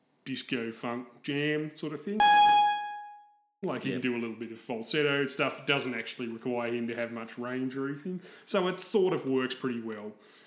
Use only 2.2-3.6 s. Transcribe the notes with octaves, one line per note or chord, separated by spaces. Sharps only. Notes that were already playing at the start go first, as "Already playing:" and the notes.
Already playing: G#5